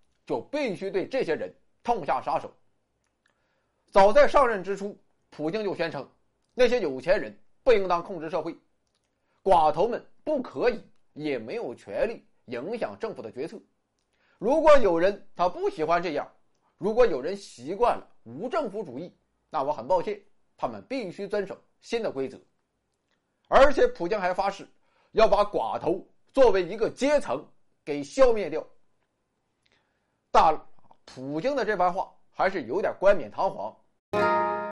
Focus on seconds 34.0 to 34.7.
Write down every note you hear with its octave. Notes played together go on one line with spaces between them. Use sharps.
G#3 F4 G#4 A#4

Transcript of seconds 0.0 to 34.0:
就必须对这些人痛下杀手。早在上任之初，普京就宣称，那些有钱人不应当控制社会，寡头们不可以也没有权利影响政府的决策。如果有人他不喜欢这样，如果有人习惯了无政府主义，那我很抱歉，他们必须遵守新的规则。而且，普京还发誓要把寡头作为一个阶层给消灭掉。大普京的这番话还是有点冠冕堂皇